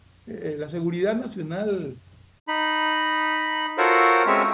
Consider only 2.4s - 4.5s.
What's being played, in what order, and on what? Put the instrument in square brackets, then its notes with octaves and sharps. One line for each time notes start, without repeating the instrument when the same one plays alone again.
[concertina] D#4 B5
F4 F#4 A4 A#4 C5 C#5
G#3 C4 C#4 C#5 E5